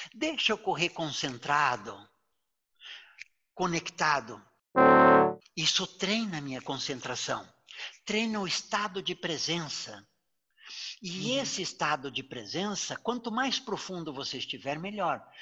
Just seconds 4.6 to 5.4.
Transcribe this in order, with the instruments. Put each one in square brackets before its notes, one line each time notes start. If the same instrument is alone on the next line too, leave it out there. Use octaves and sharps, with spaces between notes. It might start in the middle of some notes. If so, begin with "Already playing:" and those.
[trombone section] A2 D3 F#3 [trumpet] C4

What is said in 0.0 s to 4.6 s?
Deixa eu correr concentrado, conectado.